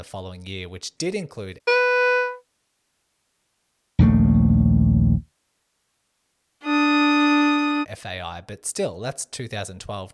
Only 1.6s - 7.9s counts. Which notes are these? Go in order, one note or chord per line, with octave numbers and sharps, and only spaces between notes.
B4
A#1 D#2 C#3 A3
D4 D#6